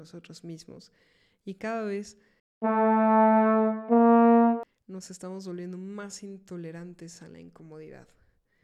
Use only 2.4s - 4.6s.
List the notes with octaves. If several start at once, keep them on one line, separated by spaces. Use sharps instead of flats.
A3
A#3